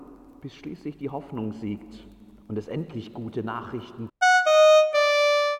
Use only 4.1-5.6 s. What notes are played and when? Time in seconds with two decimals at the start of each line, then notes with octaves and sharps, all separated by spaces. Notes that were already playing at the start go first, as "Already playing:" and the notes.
4.22 F#5
4.46 D#5
4.94 D5